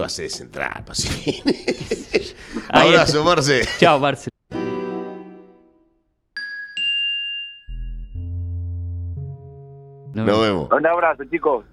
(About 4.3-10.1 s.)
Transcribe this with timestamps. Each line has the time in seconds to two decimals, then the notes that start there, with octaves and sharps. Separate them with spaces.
4.52 F#3 B3 D#4 E4 G4
6.37 G#6
6.77 F7
7.68 E1
8.14 F2
9.16 C#3